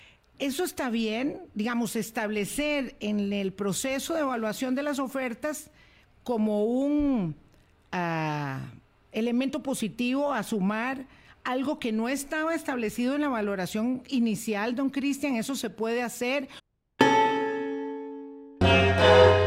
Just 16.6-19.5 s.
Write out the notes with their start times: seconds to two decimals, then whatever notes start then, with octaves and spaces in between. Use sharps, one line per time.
17.01 C#4 A4
18.61 F#2 C3 A#3
18.98 G#2 B2 G#3